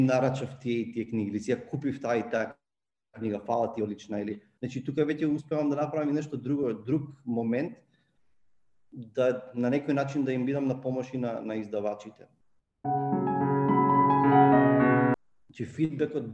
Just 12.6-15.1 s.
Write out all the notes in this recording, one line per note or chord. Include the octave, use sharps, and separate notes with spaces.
C#3 F#5
F#3
G#5
C#3
F#3 B5
B5
C#3
G#5
C#3
F#5
B2 D#5
B2